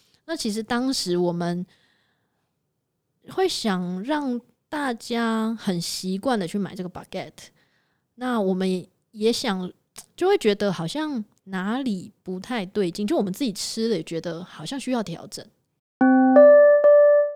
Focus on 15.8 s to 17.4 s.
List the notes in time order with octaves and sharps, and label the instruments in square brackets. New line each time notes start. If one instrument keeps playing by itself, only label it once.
[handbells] C4
D5
D5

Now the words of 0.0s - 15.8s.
那其实当时我们。会想让大家很习惯的去买这个 baguette，那我们也想就会觉得好像哪里不太对劲，就我们自己吃了也觉得好像需要调整，